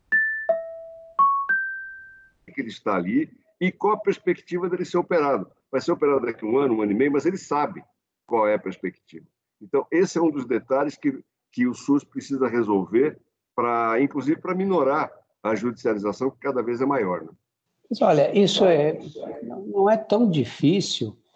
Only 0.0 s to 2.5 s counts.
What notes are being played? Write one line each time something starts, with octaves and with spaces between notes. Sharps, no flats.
A6
E5
C#6
G6